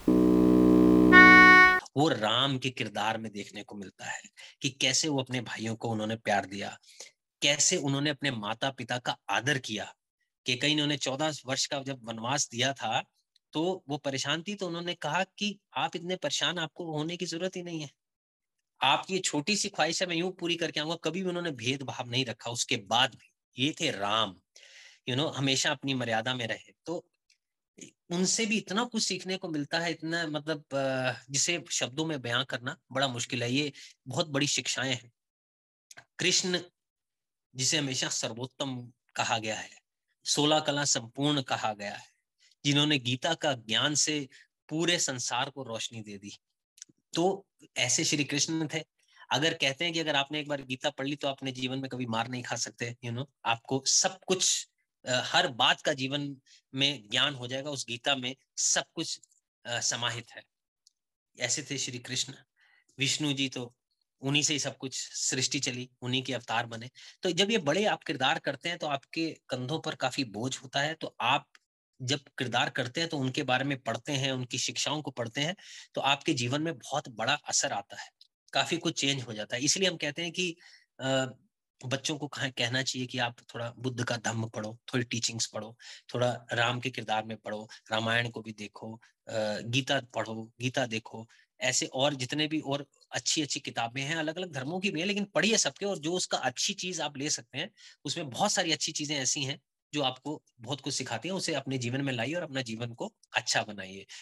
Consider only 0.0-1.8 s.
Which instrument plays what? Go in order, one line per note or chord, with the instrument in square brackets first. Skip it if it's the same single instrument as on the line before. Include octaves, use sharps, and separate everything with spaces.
[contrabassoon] B1
[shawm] F#4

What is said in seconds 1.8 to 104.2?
वो राम के किरदार में देखने को मिलता है कि कैसे वो अपने भाइयों को उन्होंने प्यार दिया कैसे उन्होंने अपने माता पिता का आदर किया कि कहीं उन्होंने चौदह वर्ष का जब वनवास दिया था तो वो परेशान थी तो उन्होंने कहा कि आप इतने परेशान आपको होने की ज़रूरत ही नहीं है। आपकी छोटी सी ख्वाहिश है मैं यूँ पूरी करके आऊँगा कभी भी उन्होंने भेदभाव नहीं रखा उसके बाद भी। ये थे Ram. You you know know, हमेशा अपनी मर्यादा में रहे। तो उनसे भी इतना कुछ सीखने को मिलता है इतना मतलब जिसे शब्दों में बयां करना बड़ा मुश्किल है। ये बहुत बड़ी शिक्षाएँ हैं। कृष्ण जिसे हमेशा सर्वोत्तम कहा गया है सोलह कला संपूर्ण कहा गया है जिन्होंने गीता का ज्ञान से पूरे संसार को रोशनी दे दी। तो ऐसे श्री कृष्ण थे। अगर कहते हैं कि अगर आपने एक बार गीता पढ़ ली तो आपने जीवन में कभी मार नहीं खा सकते यू you नो know, आपको सब कुछ हर बात का जीवन में ज्ञान हो जाएगा, उस गीता में सब कुछ समाहित है। ऐसे थे श्री कृष्ण। विष्णु जी तो उन्हीं से ही सब कुछ सृष्टि चली, उन्हीं के अवतार बने। तो जब ये बड़े आप किरदार करते हैं तो आपके कंधों पर काफ़ी बोझ होता है। तो आप जब किरदार करते हैं तो उनके बारे में पढ़ते हैं, उनकी शिक्षाओं को पढ़ते हैं तो आपके जीवन में बहुत बड़ा असर आता है। काफ़ी कुछ चेंज हो जाता है। इसलिए हम कहते हैं कि बच्चों को कहा, कहना चाहिए कि आप थोड़ा बुद्ध का धम्म पढ़ो, थोड़ी टीचिंग्स पढ़ो, थोड़ा राम के किरदार में पढ़ो, रामायण को भी देखो गीता पढ़ो, गीता देखो, ऐसे और जितने भी और अच्छी अच्छी किताबें हैं अलग अलग धर्मों की भी है, लेकिन पढ़िए सबके और जो उसका अच्छी चीज़ आप ले सकते हैं, उसमें बहुत सारी अच्छी चीज़ें ऐसी हैं, जो आपको बहुत कुछ सिखाती है, उसे अपने जीवन में लाइए और अपना जीवन को अच्छा बनाइए।